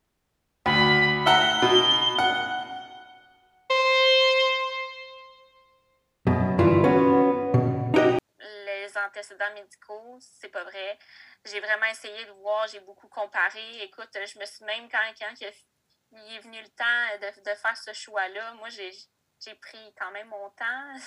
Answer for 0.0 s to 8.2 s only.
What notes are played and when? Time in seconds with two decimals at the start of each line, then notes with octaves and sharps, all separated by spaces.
0.66 D2 B5
1.26 E5 F#5 A#5 G7
1.62 B2
2.18 F#5
3.70 C5
6.27 F#2 B2
6.59 D2 G2 E3 E4 F4
6.84 B3 C#4 F#4 C#5
7.54 B2
7.94 D#4 E4 F#4 G4 D#5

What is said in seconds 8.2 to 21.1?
les antécédents médicaux, c'est pas vrai. J'ai vraiment essayé de voir, j'ai beaucoup comparé. Écoute, je me suis même quand, quand il est venu le temps de, de faire ce choix-là, moi j'ai j'ai pris quand même mon temps.